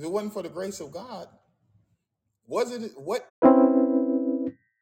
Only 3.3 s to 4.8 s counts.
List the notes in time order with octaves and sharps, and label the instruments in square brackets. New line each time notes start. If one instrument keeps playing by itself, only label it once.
[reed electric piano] C4 C#4 E4 B4